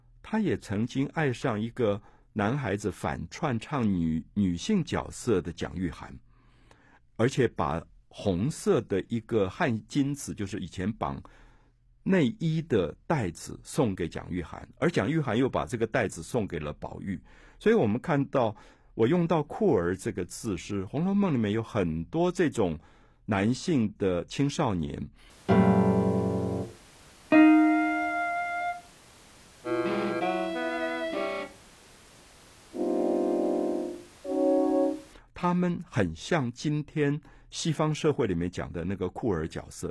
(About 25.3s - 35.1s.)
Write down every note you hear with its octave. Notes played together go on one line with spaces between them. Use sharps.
F#2 A#2 G3 A3 F4 B4
D#4 F5
B2 E4 F4
G3 G#3
F#3 E5
B3
G3 D4 C#5 E5
G3 B3 C4 D4 D#4 F4
C#4 D#4 F#4 C#5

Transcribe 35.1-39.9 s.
他们很像今天西方社会里面讲的那个酷儿角色。